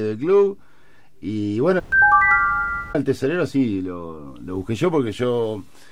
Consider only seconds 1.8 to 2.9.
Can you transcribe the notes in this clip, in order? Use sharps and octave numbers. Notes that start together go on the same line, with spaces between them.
G6
G#5
D6
B6
F6